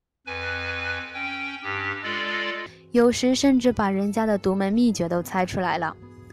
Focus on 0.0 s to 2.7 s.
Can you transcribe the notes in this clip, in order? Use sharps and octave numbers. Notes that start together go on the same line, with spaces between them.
F2 B4 G#5
C#4 G5
G2 G4
G#3 F4 A4 D5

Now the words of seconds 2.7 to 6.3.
有时甚至把人家的独门秘诀都猜出来了。